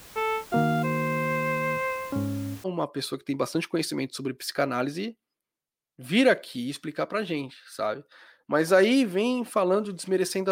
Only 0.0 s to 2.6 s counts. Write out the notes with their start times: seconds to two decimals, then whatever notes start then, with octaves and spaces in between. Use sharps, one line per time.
0.16 A4
0.52 D#3 A#3 F#4 F5
0.84 C5
2.12 G#2 C#4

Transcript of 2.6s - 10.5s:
uma pessoa que tem bastante conhecimento sobre psicanálise vir aqui explicar pra gente, sabe? Mas aí vem falando, desmerecendo